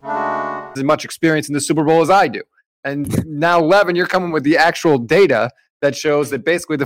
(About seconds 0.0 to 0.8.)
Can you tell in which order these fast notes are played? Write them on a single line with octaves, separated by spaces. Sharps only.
C#3 A3 D4 G#3 F#4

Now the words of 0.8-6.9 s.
as much experience in the Super Bowl as I do. And now, Levin, you're coming with the actual data that shows that basically the